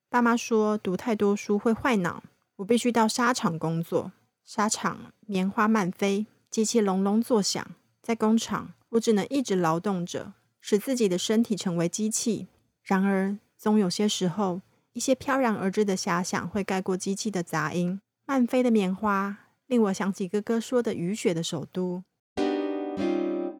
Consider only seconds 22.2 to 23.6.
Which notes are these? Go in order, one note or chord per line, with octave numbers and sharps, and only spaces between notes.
B3 D4 D#4 F#4 G4 A#4
G3 C4 C#4 D#4 F4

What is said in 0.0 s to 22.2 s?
爸妈说读太多书会坏脑，我必须到纱厂工作。纱厂棉花漫飞，机器隆隆作响。在工厂，我只能一直劳动着，使自己的身体成为机器。然而，总有些时候，一些飘然而至的遐想会盖过机器的杂音。漫飞的棉花令我想起哥哥说的雨雪的首都。